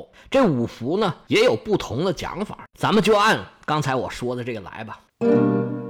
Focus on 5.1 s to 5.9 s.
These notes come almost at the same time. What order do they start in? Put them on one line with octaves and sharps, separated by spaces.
A#3 G3 D4 B2 D#3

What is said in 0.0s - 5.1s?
这五服呢，也有不同的讲法，咱们就按刚才我说的这个来吧。